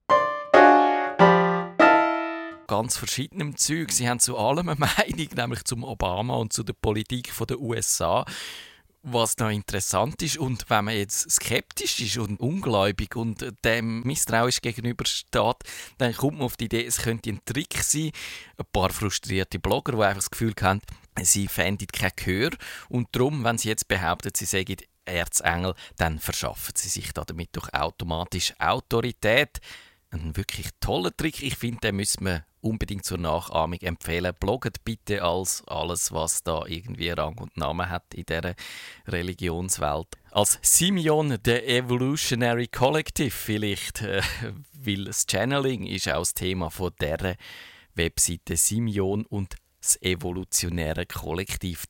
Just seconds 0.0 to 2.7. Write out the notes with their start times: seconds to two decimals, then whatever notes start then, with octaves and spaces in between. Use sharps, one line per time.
0.10 D5 C6
0.54 D4 F4 F#4 G#4 C#5 D#5
1.19 F3 G4 D5 B5
1.80 E4 D#5 F5 A5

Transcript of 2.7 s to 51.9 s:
ganz verschiedenem Zeug. Sie haben zu allem eine Meinung, nämlich zum Obama und zu der Politik der USA. Was noch interessant ist, und wenn man jetzt skeptisch ist und ungläubig und dem misstrauisch gegenübersteht, dann kommt man auf die Idee, es könnte ein Trick sein. Ein paar frustrierte Blogger, die einfach das Gefühl haben, sie fänden kein Gehör. Und darum, wenn sie jetzt behaupten, sie sagen Erzengel, dann verschaffen sie sich damit durch automatisch Autorität ein wirklich toller Trick. Ich finde, den müssen wir unbedingt zur Nachahmung empfehlen. Blogget bitte als alles, was da irgendwie Rang und Namen hat in dieser Religionswelt. Als Simeon, der Evolutionary Collective vielleicht, äh, weil das Channeling ist auch das Thema von dieser Webseite Simeon und das evolutionäre Kollektiv